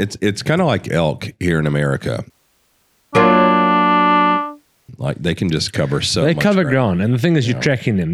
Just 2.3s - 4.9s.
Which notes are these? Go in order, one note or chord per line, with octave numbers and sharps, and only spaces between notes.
F#3 A#3 D4 F4